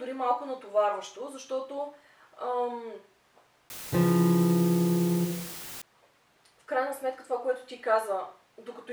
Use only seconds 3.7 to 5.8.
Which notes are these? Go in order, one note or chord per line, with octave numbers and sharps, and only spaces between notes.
C#3 E3 F3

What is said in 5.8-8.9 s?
в крайна сметка това, което ти каза, докато